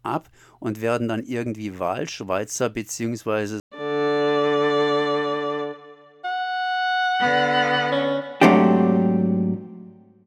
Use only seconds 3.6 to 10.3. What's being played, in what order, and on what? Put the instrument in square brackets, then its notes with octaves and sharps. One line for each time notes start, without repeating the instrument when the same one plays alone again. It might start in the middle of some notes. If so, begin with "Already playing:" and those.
[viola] D3 D5
[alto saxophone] F#5
[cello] D3 B3
[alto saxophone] C#4
[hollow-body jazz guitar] G#2 F#3 A3 C4 D4 G4